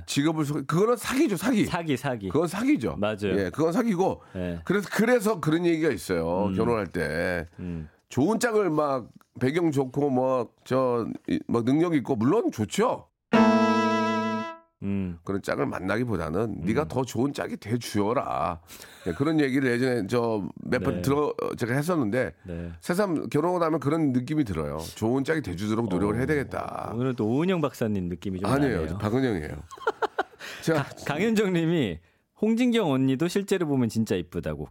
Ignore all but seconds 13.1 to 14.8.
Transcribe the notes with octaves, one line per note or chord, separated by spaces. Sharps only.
A2 A3 A#3 E4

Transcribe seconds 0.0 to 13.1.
직업을 속 그거는 사기죠, 사기. 사기, 사기. 그건 사기죠. 맞아요. 예, 그건 사기고. 예. 그래서 그래서 그런 얘기가 있어요. 결혼할 때 좋은 짝을 막 배경 좋고 뭐저뭐 능력 있고 물론 좋죠.